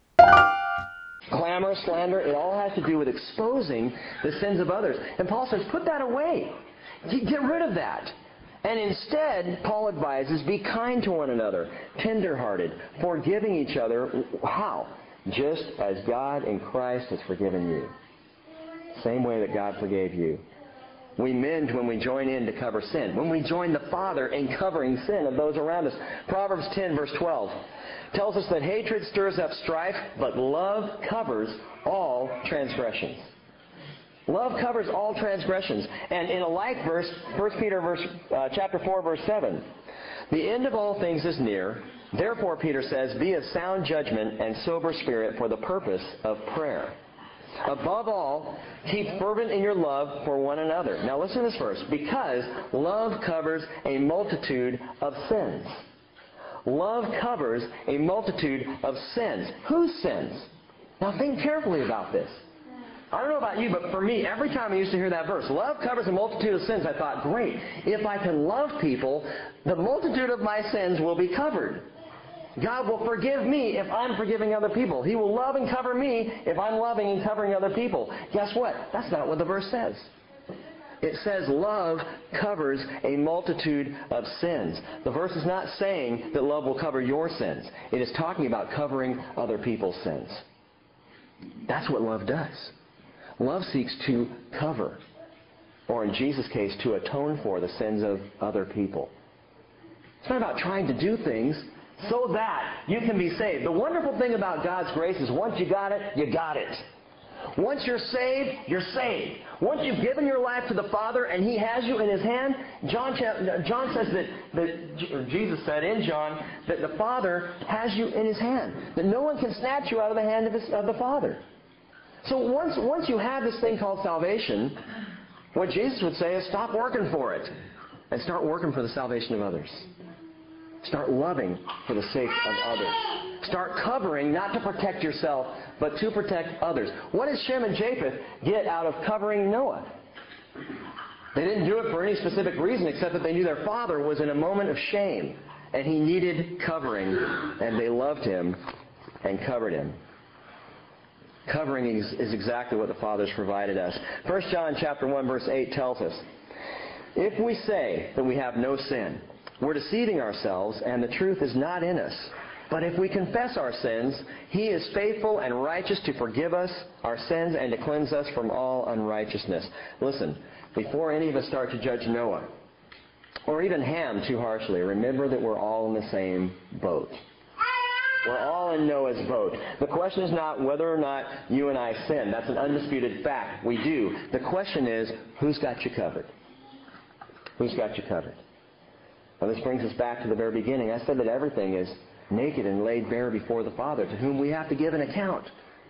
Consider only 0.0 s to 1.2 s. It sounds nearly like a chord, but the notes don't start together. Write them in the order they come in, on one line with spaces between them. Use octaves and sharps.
F5 G5 F#6 D6 F6